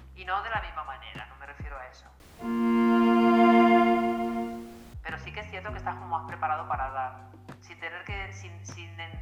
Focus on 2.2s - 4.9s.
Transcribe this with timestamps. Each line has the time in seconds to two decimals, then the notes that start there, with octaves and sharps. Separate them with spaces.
2.42 A#3 F4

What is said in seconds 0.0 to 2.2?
Y no de la misma manera, no me refiero a eso.